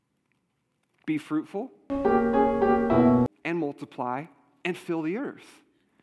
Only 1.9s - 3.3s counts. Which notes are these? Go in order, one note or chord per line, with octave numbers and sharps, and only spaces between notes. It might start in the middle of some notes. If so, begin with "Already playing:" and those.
Already playing: C#4
A#3 G4
C#4 G#4
A#3 G4
B2 E4